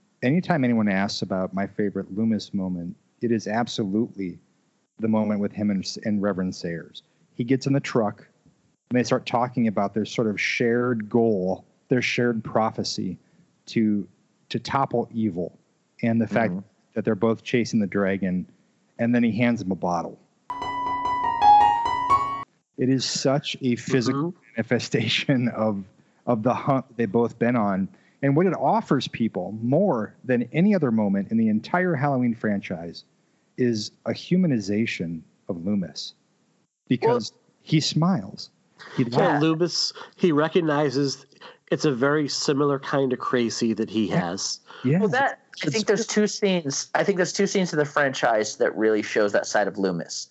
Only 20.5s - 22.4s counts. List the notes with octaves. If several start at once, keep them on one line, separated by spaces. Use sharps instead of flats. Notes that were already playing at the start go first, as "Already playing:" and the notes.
Already playing: B5
B5
B5
B5
A#5
G#5
A#5
B5
C#6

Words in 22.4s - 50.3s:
It is such a physical mm-hmm. manifestation of of the hunt they've both been on, and what it offers people more than any other moment in the entire Halloween franchise is a humanization of Loomis, because well, he smiles. He, yeah, Loomis he recognizes it's a very similar kind of crazy that he has. Yeah. Well, that I think there's two scenes. I think there's two scenes in the franchise that really shows that side of Loomis.